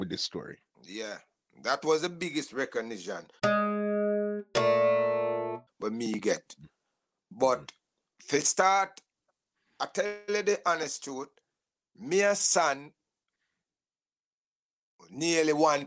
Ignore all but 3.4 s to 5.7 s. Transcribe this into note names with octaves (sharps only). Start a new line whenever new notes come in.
G#3
A#2 A3